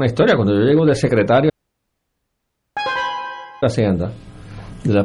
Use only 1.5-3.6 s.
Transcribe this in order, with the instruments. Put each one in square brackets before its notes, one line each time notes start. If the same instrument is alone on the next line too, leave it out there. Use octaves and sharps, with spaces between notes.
[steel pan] G#5
C5
B5